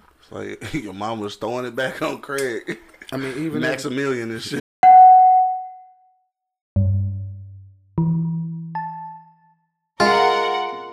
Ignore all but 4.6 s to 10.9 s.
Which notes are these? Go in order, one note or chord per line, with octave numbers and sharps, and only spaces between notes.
F#5
G2
E3
A5
G#3 F4 A#4 F#5